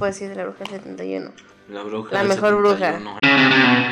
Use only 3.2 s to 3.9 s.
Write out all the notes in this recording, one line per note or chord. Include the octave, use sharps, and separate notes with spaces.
C#3
C3
C3
B2